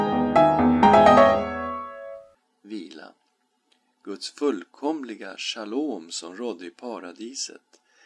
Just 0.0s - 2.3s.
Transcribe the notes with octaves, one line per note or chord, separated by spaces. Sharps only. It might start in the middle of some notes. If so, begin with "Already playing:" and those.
Already playing: D#3 G#3 D#5 G5 G#5 A#5
E2
D#3 E5 G#5
E2
G#3 G5 A#5
E5 G#5
E2 D#5 G5
C#5 E5